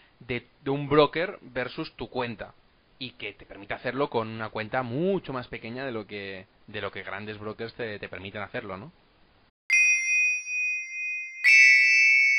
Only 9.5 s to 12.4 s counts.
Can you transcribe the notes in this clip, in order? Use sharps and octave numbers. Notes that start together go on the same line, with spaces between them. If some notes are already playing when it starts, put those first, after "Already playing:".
C7 D#7
B6 C#7 D7 E7